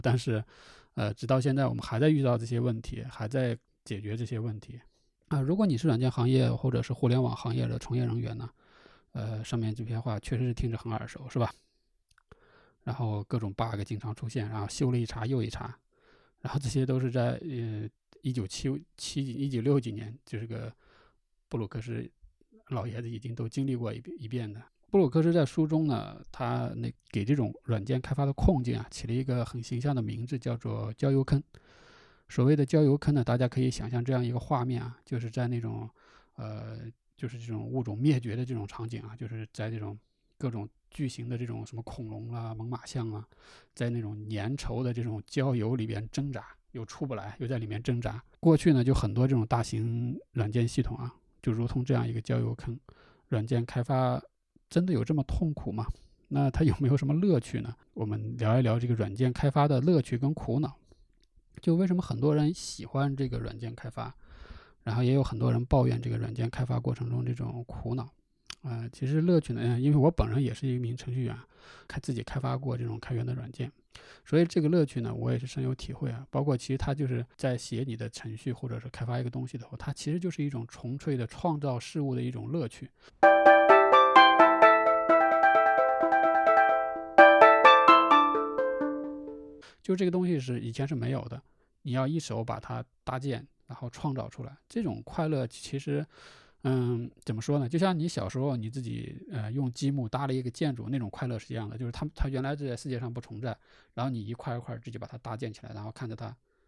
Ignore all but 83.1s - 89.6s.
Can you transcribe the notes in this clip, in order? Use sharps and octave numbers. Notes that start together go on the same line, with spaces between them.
E4 D5 G5
E4 D5 G5
G4 E5 A5
C5 A5 D6
E4 G5 C6
E4 E5 A5
A4 E5 A5
C5 E5
E4 E5
G5
E4 E5
G5
A4 E5
G5
C5 E5
G5
E4 E5
G5
E4 E5
G5
A4 E5
G5
C5 E5
E4
E4 D5 G5
A4 E5 A5
C5 A5 D6
E4 C6 E6
D4 A5 D6
A4
C5
D4
D4
A4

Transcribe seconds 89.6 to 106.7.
就这个东西是以前是没有的，你要一手把它搭建，然后创造出来，这种快乐其实。嗯，怎么说呢？就像你小时候你自己呃用积木搭了一个建筑，那种快乐是一样的。就是它它原来在世界上不存在，然后你一块一块自己把它搭建起来，然后看着它，